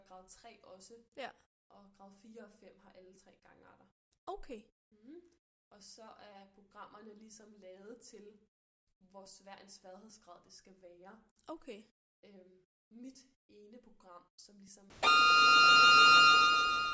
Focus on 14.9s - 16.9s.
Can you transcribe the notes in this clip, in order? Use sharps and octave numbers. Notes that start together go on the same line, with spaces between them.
D#6 F6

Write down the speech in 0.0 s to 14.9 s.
grad 3 også. Ja. Og grad 4 og 5 har alle tre gangarter. okay. Mm. Og så er programmerne ligesom lavet til, hvor svær en sværhedsgrad det skal være. Okay. Øhm, mit ene program, som ligesom